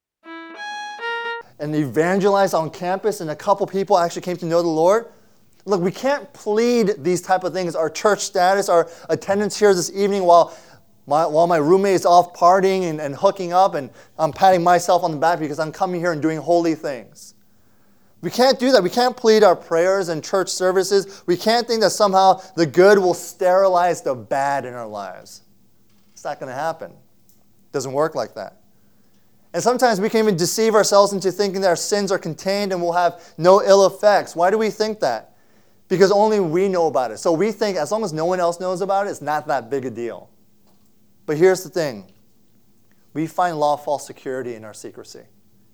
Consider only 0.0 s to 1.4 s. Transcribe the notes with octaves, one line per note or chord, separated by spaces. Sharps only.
E4
G#5
A#4